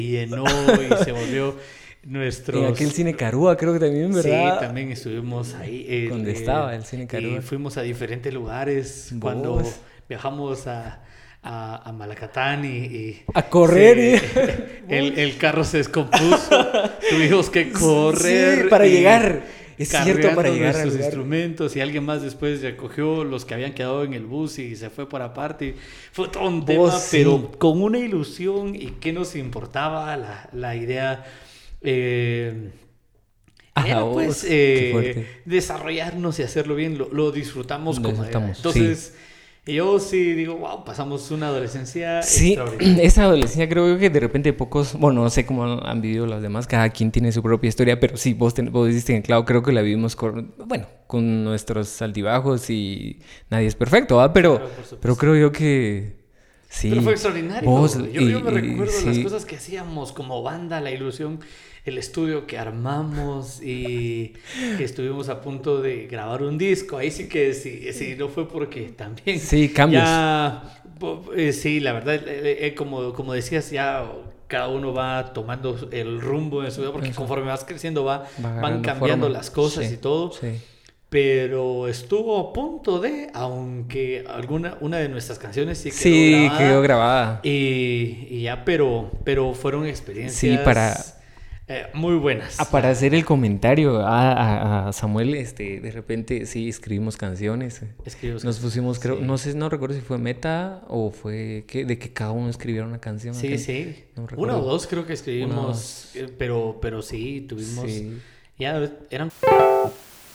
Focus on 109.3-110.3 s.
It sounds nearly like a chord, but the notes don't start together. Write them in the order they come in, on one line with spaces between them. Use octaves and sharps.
C5 A4 G4 F#5 E5